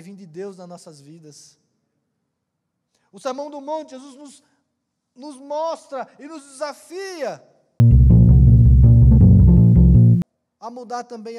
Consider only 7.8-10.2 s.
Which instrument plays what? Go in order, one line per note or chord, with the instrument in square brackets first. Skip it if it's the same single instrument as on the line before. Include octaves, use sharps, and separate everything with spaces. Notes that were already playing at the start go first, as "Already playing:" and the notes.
Already playing: [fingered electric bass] A#2
C2
A#2 F3
C2
A#2
C2
A#2
C2
A3
F#2 A#2 F#3
C2
F3
A#2
C2 F3
A#2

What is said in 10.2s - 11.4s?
a mudar também